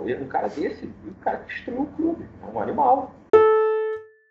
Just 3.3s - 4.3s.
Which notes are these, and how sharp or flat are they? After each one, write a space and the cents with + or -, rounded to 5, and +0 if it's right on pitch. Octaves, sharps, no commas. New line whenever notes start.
A4 -15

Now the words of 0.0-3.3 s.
Um cara desse, um cara que destruiu o clube. É um animal.